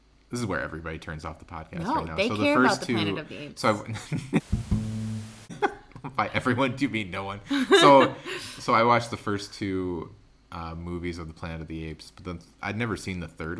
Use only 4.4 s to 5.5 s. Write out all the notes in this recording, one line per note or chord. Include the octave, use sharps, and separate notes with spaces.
A#2
A2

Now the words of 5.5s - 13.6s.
I, by everyone, do you mean no one? So, so I watched the first two uh, movies of the Planet of the Apes, but then I'd never seen the third